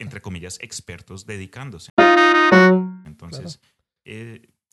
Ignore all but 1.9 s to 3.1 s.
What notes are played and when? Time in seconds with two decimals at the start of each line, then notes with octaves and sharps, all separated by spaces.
1.98 D#4 F4
2.17 D#4
2.34 D#4
2.52 F#3 F#4